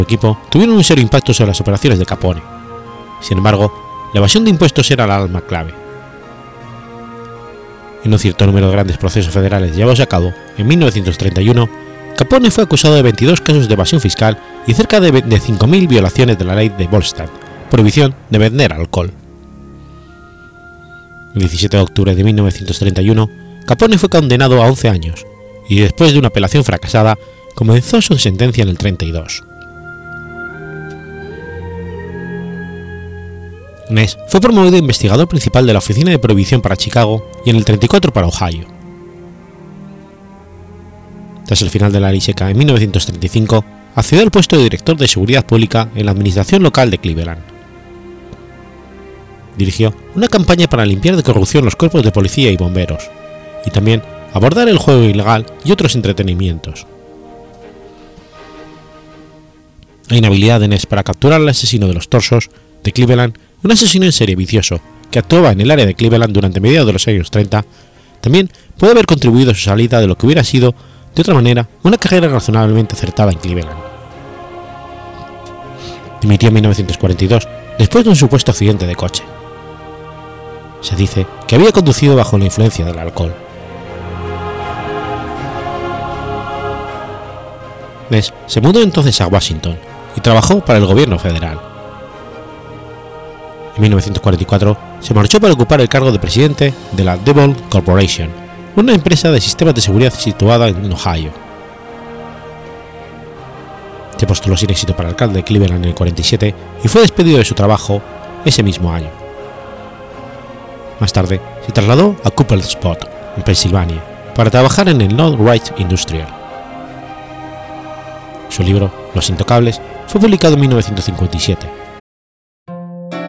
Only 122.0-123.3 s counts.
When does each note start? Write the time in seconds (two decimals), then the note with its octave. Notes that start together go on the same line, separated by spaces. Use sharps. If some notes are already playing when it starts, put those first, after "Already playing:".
122.68 F3
123.11 C#4 D4 E4 F#4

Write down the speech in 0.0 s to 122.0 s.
equipo tuvieron un serio impacto sobre las operaciones de Capone. Sin embargo, la evasión de impuestos era la alma clave. En un cierto número de grandes procesos federales llevados a cabo en 1931, Capone fue acusado de 22 casos de evasión fiscal y cerca de 5.000 violaciones de la ley de Volstead, prohibición de vender alcohol. El 17 de octubre de 1931, Capone fue condenado a 11 años y después de una apelación fracasada, comenzó su sentencia en el 32. Ness fue promovido investigador principal de la Oficina de Prohibición para Chicago y en el 34 para Ohio. Tras el final de la ley en 1935, accedió al puesto de director de seguridad pública en la administración local de Cleveland. Dirigió una campaña para limpiar de corrupción los cuerpos de policía y bomberos, y también abordar el juego ilegal y otros entretenimientos. La inhabilidad de Ness para capturar al asesino de los torsos de Cleveland un asesino en serie vicioso que actuaba en el área de Cleveland durante mediados de los años 30, también puede haber contribuido a su salida de lo que hubiera sido, de otra manera, una carrera razonablemente acertada en Cleveland. Dimitió en 1942 después de un supuesto accidente de coche. Se dice que había conducido bajo la influencia del alcohol. Ness se mudó entonces a Washington y trabajó para el gobierno federal. En 1944 se marchó para ocupar el cargo de presidente de la Devon Corporation, una empresa de sistemas de seguridad situada en Ohio. Se postuló sin éxito para alcalde de Cleveland en el 47 y fue despedido de su trabajo ese mismo año. Más tarde se trasladó a Cooper Spot, en Pensilvania, para trabajar en el Northwest Industrial. Su libro, Los Intocables, fue publicado en 1957,